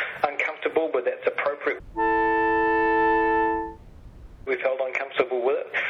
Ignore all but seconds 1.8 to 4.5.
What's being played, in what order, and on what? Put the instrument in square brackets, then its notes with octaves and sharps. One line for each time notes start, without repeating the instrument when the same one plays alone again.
[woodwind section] E4 A4 A5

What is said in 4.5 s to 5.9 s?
We felt uncomfortable with it.